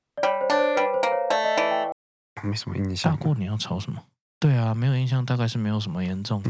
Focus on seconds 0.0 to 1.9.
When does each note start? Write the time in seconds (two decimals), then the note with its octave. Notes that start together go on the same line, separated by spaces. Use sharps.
0.17 D5
0.23 G3 C#5
0.41 C5
0.50 D4 C#5
0.59 C5
0.76 G3 B4
0.94 C5
1.03 A#3
1.12 C#5
1.30 A3 D5
1.44 D#5
1.57 E3 D5
1.71 G5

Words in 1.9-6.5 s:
没什么印象。大过年要吵什么？对啊，没有印象，大概是没有什么严重的。